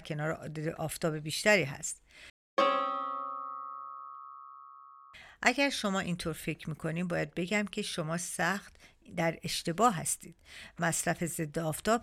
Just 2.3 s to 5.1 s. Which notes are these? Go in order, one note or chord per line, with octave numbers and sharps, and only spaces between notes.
C4 C#4 C#5 C#6 D#6 E6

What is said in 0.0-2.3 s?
کنار آفتاب بیشتری هست.